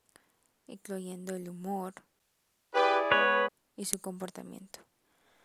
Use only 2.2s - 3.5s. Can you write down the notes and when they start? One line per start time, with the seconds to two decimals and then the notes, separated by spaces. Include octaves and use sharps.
2.74 E4 G4 G#4 B4 D5
3.12 G#3 B3 B4 C#5